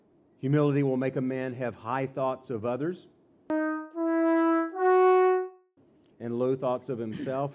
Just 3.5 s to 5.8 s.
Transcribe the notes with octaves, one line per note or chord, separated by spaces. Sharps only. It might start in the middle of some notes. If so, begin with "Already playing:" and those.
Already playing: D#4
E4
F#4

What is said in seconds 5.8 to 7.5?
and low thoughts of himself.